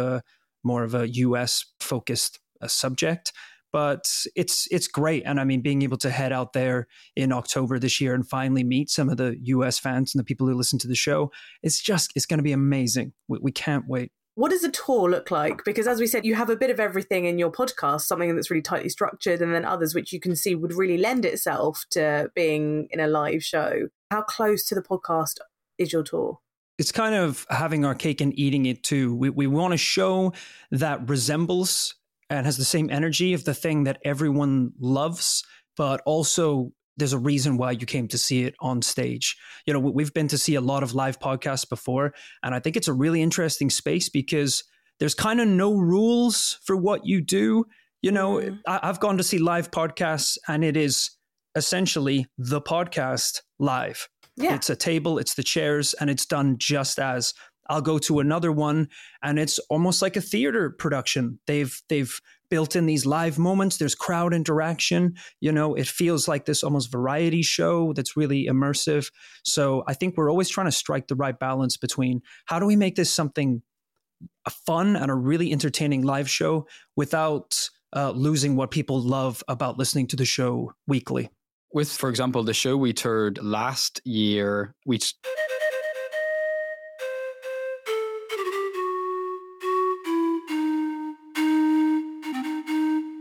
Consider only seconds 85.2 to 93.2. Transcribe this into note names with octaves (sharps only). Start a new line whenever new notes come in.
C5
D#5
C5
D#5
C5
D#5
C5
D#5
C5
C5
A4
A4
G4
F#4
G4
F#4
F#4
E4
D#4
D#4
D#4
C4
D#4
D#4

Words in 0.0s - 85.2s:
a more of a us focused uh, subject. But it's it's great. And i mean being able to head out there in october this year and finally meet some of the us fans and the people who listen to the show it's just it's going to be amazing. We, we can't wait What does a tour look like? Because as we said, you have a bit of everything in your podcast, something that's really tightly structured, and then others which you can see would really lend itself to being in a live show. How close to the podcast is your tour? it's kind of having our cake and eating it too. We, we want a show that resembles and has the same energy of the thing that everyone loves, but also there's a reason why you came to see it on stage. You know, we- we've been to see a lot of live podcasts before, and I think it's a really interesting space because there's kind of no rules for what you do. You know, mm-hmm. I, I've gone to see live podcasts, and it is essentially the podcast live. Yeah. It's a table, it's the chairs, and it's done just as. I'll go to another one, and it's almost like a theater production. They've they've built in these live moments. There's crowd interaction. You know, it feels like this almost variety show that's really immersive. So I think we're always trying to strike the right balance between how do we make this something a fun and a really entertaining live show without uh, losing what people love about listening to the show weekly. With, for example, the show we toured last year, we